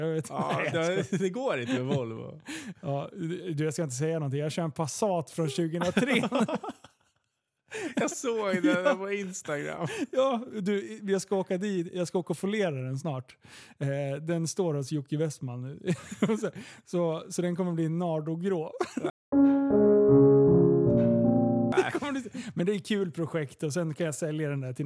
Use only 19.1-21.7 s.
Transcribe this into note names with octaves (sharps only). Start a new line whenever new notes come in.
C#4
G#3
C#3
F3
A#2
C4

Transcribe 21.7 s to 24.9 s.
Bli- Men det är ett kul projekt och sen kan jag sälja den där till